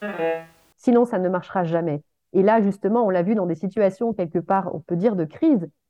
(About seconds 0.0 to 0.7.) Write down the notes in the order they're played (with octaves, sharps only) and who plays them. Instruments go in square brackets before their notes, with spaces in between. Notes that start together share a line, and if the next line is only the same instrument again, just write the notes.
[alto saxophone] G#3
G3
F3
E3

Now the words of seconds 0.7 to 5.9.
Sinon, ça ne marchera jamais. Et là, justement, on l'a vu dans des situations quelque part, on peut dire, de crise,